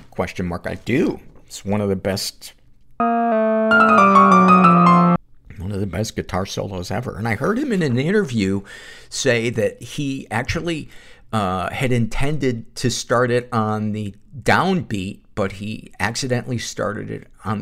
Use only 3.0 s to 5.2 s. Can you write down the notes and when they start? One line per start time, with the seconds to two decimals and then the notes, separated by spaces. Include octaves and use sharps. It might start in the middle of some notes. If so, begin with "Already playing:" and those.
Already playing: A#3 D#6
3.32 A3
3.71 F6
3.80 E6
3.89 D#6
3.98 G3 D6
4.15 C#6
4.31 F#3 D6
4.48 D#6
4.64 F3 E6
4.86 C6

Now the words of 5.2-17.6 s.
one of the best guitar solos ever and i heard him in an interview say that he actually uh, had intended to start it on the downbeat, but he accidentally started it on